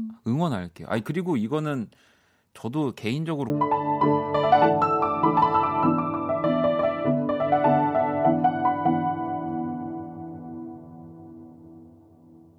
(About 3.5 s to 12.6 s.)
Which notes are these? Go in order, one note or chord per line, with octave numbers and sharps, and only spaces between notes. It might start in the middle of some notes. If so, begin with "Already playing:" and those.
Already playing: D3 A3 D4
B5
A5
D3 A3 D4 B5
D5
E5
F#5
E3 A3 D4 A5
E6
D6
E3 A3 D4 B5
A5
B5
E6
D6
E3 B3 D4 E6
D6
D6
E5
E3 B3 D4 D5
D5
D5
E5
D3 B3 D4
D5
E5
F#5
D3 B3 D4 A5
E5
E3 B3 D4 F#5
F#5
B5
E3 B3 D4 F#5